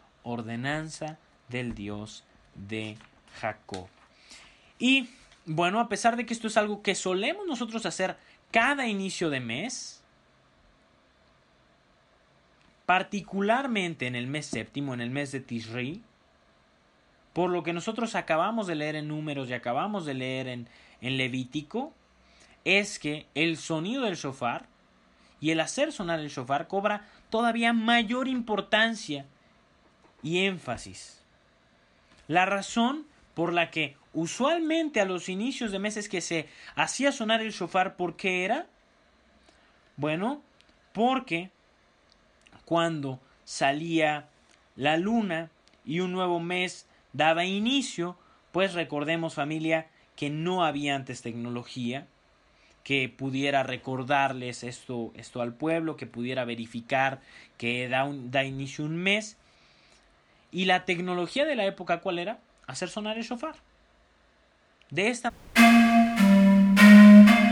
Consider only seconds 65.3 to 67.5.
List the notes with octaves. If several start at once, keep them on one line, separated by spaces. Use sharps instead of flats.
A#3
G3
G#3
A#3